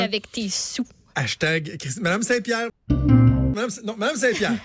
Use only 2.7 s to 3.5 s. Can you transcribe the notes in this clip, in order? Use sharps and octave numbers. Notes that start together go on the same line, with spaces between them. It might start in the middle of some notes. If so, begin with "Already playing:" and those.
C2 D4
A#2 C4
C2